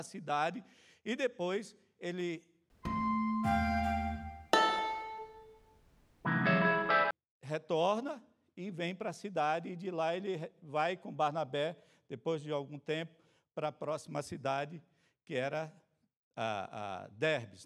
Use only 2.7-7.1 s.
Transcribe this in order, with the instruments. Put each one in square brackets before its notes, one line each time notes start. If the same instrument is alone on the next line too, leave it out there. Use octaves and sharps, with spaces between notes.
[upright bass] A3 [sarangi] C6
[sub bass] D#2 [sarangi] F5 [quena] G5
[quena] G5
[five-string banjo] A4
[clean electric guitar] F#2 A2 C3 D#3 E3
F3 G3 G#4 C#5 E5
E4 G#4
A4 C5 D5 E5 G#5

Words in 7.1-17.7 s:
retorna e vem para a cidade, e de lá ele vai com Barnabé, depois de algum tempo, para a próxima cidade, que era a, a Derbes.